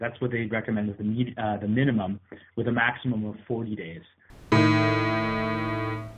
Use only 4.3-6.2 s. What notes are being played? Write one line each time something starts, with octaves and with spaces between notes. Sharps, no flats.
A2 D#3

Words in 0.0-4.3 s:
That's what they recommend as the, uh, the minimum, with a maximum of 40 days.